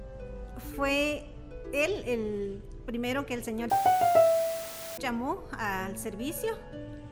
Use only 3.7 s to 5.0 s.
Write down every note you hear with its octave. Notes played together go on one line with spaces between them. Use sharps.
G5
F#5
F5
E5